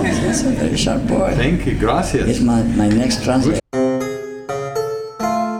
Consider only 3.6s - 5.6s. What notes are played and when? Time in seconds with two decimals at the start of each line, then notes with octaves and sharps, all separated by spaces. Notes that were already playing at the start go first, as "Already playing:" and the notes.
3.73 C3
4.01 G#4
4.49 C#3
4.76 A4
5.20 A3 F4